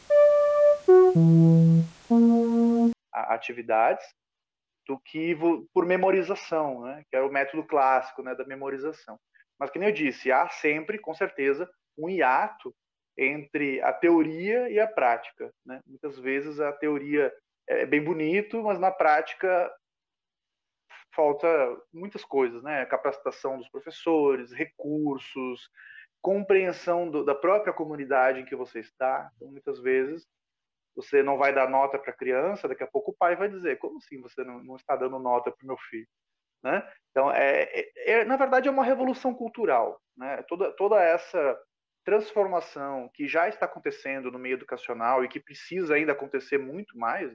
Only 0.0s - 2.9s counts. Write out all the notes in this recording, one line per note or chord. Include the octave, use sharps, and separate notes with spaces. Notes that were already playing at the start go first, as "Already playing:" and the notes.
D5
F#4
E3
A#3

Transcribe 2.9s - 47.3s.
atividades, do que por memorização, né? Que é o método clássico, né? Da memorização. Mas nem eu disse, há sempre, com certeza, um hiato entre a teoria e a prática, né? Muitas vezes a teoria é bem bonito, mas na prática falta muitas coisas, né? Capacitação dos professores, recursos, compreensão do, da própria comunidade em que você está. Então, muitas vezes você não vai dar nota para a criança, daqui a pouco o pai vai dizer: como assim você não, não está dando nota para o meu filho? Né? Então, é, é, é, na verdade, é uma revolução cultural. Né? Toda, toda essa transformação que já está acontecendo no meio educacional e que precisa ainda acontecer muito mais,